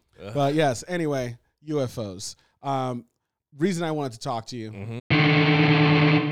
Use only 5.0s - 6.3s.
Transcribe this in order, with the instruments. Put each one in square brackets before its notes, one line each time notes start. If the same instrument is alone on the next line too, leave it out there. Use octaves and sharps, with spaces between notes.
[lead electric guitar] D3 D#3